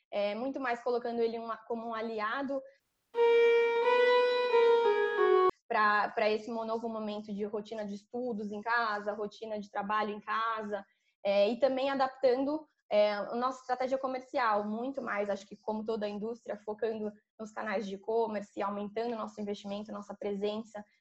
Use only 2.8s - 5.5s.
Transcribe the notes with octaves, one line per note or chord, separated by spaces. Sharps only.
A#4
B4
A#4
G#4
F#4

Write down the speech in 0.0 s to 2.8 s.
é, muito mais colocando ele uma, como um aliado